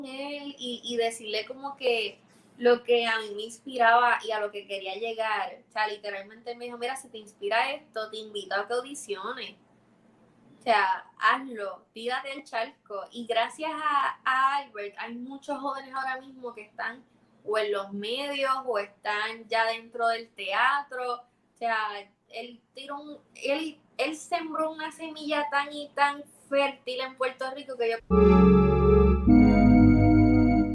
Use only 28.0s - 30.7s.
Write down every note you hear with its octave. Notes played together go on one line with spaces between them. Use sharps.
C#2 F#3 G#4 A4 D6 E6
G1 G#2 B3 D#4 F5 C#7